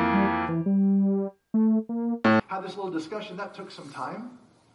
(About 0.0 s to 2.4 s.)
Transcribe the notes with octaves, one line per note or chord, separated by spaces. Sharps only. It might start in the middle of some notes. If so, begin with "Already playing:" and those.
Already playing: F2 E3 A#3
G3
E3
G3
A3
A#3
A2 A3